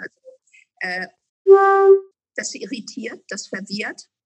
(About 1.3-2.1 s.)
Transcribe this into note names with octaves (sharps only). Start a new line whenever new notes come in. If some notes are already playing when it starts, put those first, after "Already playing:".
G4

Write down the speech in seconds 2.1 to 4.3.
das irritiert, das verwirrt.